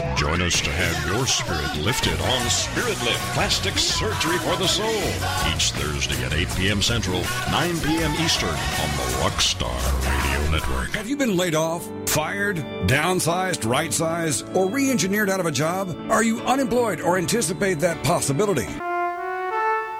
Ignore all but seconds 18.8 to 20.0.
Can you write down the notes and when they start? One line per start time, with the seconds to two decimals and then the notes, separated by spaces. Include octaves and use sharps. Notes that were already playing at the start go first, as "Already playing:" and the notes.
Already playing: F4
19.16 F#4
19.51 A4